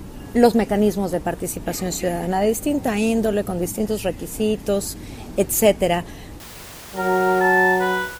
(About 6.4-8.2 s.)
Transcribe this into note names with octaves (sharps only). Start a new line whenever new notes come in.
F#3 A#4
A5
B4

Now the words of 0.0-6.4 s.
los mecanismos de participación ciudadana de distinta índole, con distintos requisitos, etcétera.